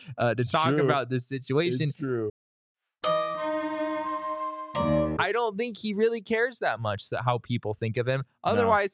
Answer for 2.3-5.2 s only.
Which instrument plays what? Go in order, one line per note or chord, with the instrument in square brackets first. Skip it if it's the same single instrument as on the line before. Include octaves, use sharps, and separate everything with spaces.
[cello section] E3 [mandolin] D#5 [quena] D6
[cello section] D#4 [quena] C6
[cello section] D#2 [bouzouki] A#4 D5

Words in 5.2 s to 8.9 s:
i don't think he really cares that much that how people think of him otherwise